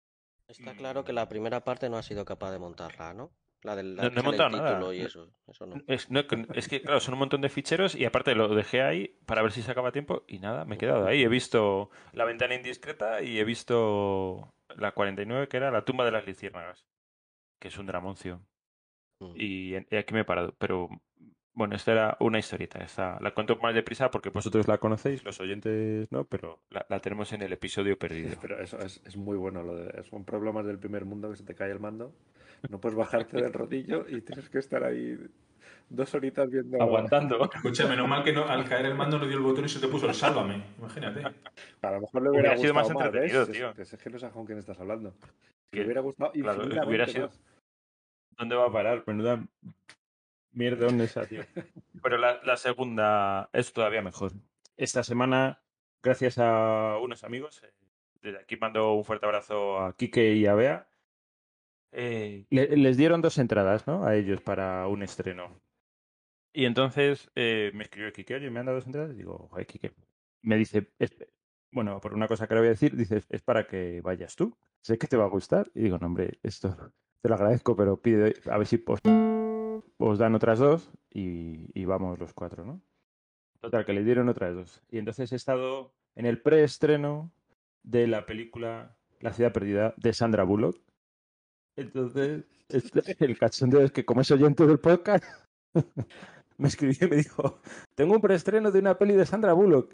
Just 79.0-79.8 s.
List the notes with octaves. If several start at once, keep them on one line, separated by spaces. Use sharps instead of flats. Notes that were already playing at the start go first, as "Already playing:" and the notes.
A3 F5